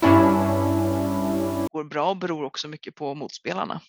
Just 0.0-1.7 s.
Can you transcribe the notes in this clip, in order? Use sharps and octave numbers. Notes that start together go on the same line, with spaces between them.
G2 C#4 D4 E4